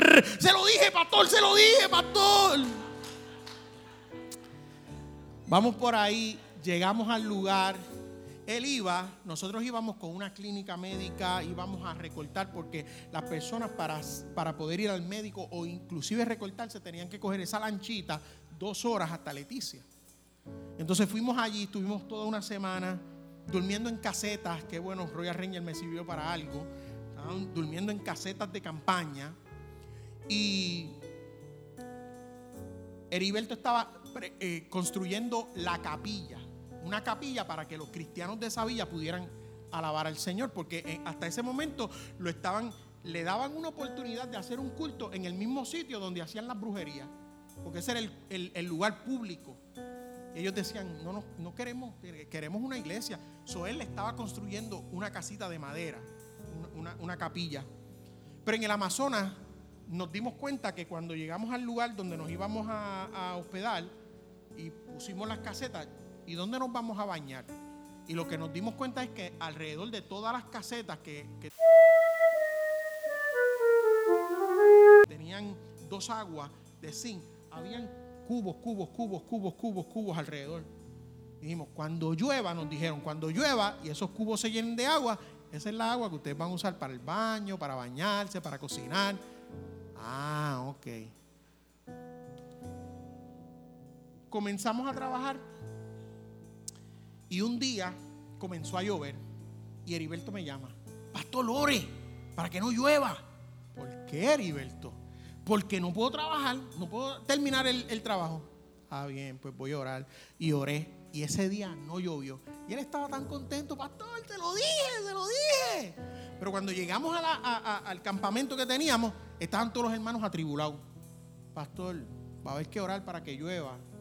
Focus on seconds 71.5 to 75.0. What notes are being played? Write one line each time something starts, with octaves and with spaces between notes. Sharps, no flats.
E5
D#5
D#5
D5
B4
A#4
A4
F4
F#4
G4
F#4
G#4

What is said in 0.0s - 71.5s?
Se lo dije, pastor, se lo dije, pastor. Vamos por ahí, llegamos al lugar. Él iba, nosotros íbamos con una clínica médica, íbamos a recortar porque las personas para, para poder ir al médico o inclusive recortarse tenían que coger esa lanchita dos horas hasta Leticia. Entonces fuimos allí, estuvimos toda una semana durmiendo en casetas, que bueno, Royal Ranger me sirvió para algo. Estaban durmiendo en casetas de campaña. Y Heriberto estaba eh, construyendo la capilla. Una capilla para que los cristianos de esa villa pudieran alabar al Señor. Porque eh, hasta ese momento lo estaban, le daban una oportunidad de hacer un culto en el mismo sitio donde hacían las brujerías. Porque ese era el lugar público ellos decían, no, no, no queremos, queremos una iglesia. So él estaba construyendo una casita de madera, una, capilla. Pero en el Amazonas nos dimos cuenta que cuando llegamos al lugar donde nos íbamos a, hospedar y pusimos las casetas, ¿y dónde nos vamos a bañar? Y lo que nos dimos cuenta es que alrededor de todas las casetas que, que